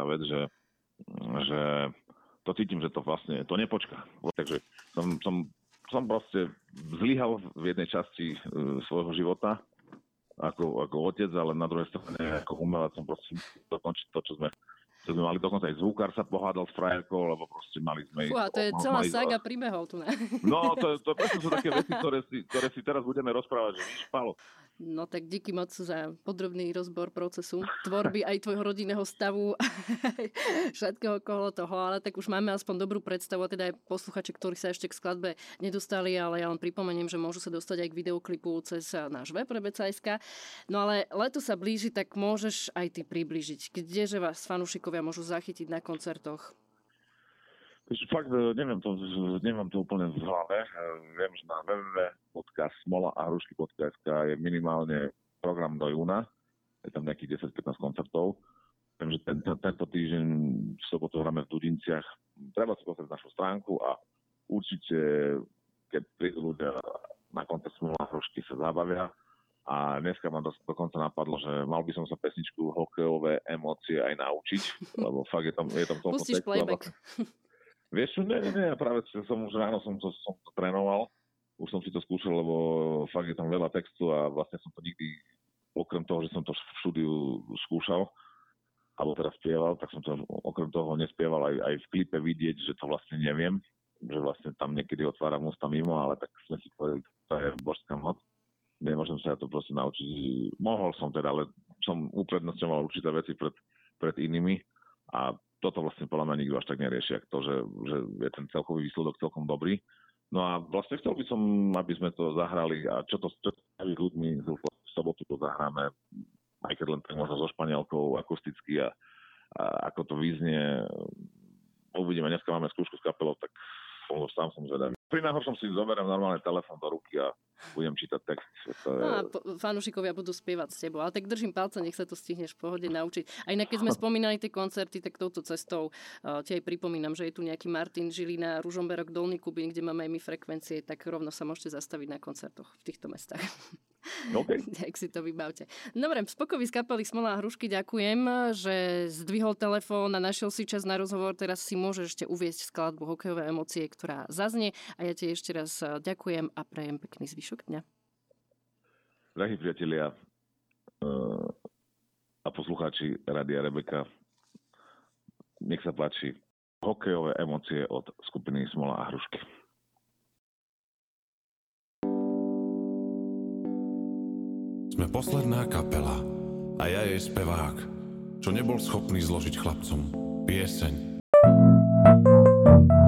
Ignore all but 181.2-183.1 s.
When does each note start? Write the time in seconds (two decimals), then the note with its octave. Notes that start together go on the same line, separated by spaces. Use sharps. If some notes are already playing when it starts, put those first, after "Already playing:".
181.34 D5
181.43 A#2 F3 A3 C4 E5
182.05 A2 F3 A#3 E5
182.26 C5
182.46 C5
182.66 F2 C3 E3 A#3 D5
182.90 E5